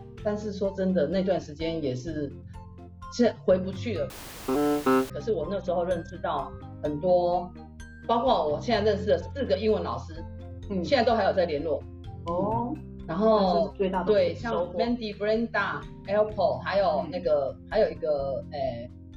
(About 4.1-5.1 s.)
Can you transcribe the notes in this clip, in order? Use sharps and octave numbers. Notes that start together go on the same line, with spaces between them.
C3
D3
C3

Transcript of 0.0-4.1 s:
但是说真的，那段时间也是现在回不去了。